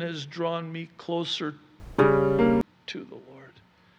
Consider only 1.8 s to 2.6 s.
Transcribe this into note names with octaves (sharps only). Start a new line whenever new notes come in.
C#3 G3
A#3